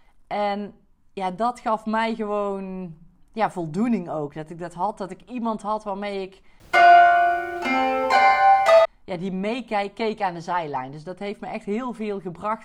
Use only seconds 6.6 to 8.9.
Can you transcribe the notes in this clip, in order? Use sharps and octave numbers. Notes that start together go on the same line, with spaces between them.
F4 F#4 D5 F5
C4 A4
D5 F#5 G5 C6
E5 A5 D#6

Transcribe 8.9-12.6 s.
ja, die meekijk, keek aan de zijlijn. Dus dat heeft me echt heel veel gebracht.